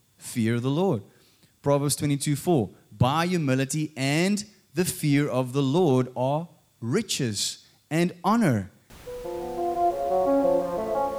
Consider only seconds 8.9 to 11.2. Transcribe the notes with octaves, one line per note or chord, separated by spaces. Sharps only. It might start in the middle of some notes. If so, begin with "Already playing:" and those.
B4
F3
B3
F4
F4
C#3
F#3
C#4
F3
F3
A3
C#4